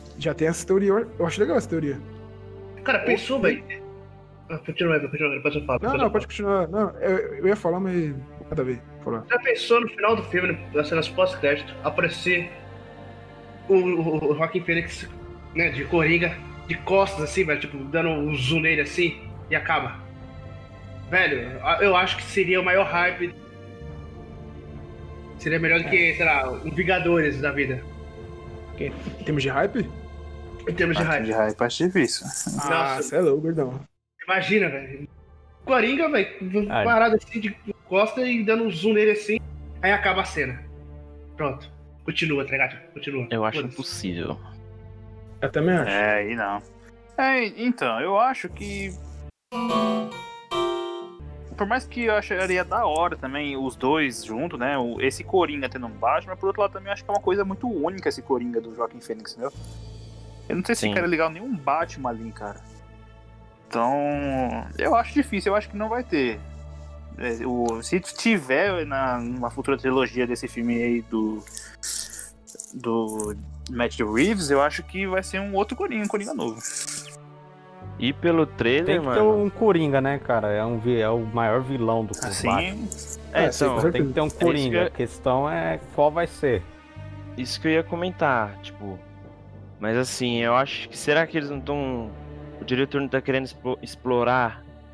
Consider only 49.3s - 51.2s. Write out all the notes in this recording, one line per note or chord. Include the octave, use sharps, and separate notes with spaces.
A#3 B3
E3 A3 B3 F#4 G4 C#5
A#4
F4 G4 A#4 E5